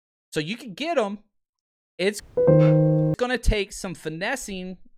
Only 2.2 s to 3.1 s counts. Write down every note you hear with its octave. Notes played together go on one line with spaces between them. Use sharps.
B4
D#3 C5